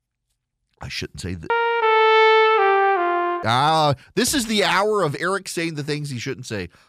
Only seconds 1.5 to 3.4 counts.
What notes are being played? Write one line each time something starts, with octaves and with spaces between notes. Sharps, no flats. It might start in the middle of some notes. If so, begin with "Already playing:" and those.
Already playing: A#4
A4
G4
F4